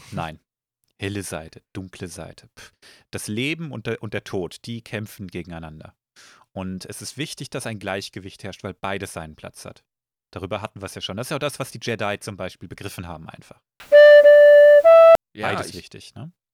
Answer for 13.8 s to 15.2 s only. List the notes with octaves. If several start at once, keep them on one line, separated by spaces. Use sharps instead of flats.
D5
D5
E5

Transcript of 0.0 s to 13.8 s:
Nein. Helle Seite, dunkle Seite. Pff. Das Leben und der, und der Tod, die kämpfen gegeneinander. Und es ist wichtig, dass ein Gleichgewicht herrscht, weil beides seinen Platz hat. Darüber hatten wir es ja schon. Das ist ja auch das, was die Jedi zum Beispiel begriffen haben, einfach.